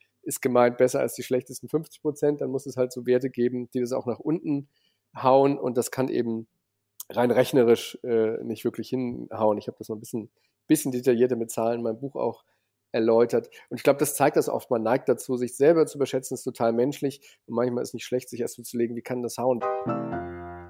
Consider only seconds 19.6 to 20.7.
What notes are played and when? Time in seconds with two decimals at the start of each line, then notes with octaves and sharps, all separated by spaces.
19.61 G4 B4 D#5 G5 C6 D#6
19.86 C3 E3 A3 D5 F5 E6
20.12 F2 F5 F#6